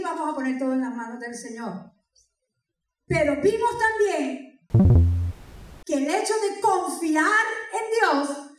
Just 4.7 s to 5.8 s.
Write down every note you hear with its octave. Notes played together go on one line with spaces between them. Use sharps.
A#2
G3
F#2
B2
F2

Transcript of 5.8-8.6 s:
que el hecho de confiar en Dios